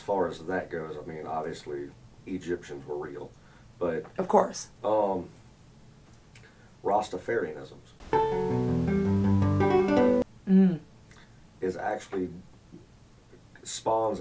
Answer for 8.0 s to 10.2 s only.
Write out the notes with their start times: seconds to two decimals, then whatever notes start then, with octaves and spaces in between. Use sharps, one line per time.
8.13 C#3 A4
8.32 F#3
8.50 B2
8.68 E2
8.88 G3
9.05 G2
9.24 G2
9.42 D3
9.60 G3 G4
9.70 F#4
9.79 G3
9.88 D4
9.97 A2 B3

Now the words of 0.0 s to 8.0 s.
far as that goes, I mean, obviously Egyptians were real, but of course. um, Rastafarianism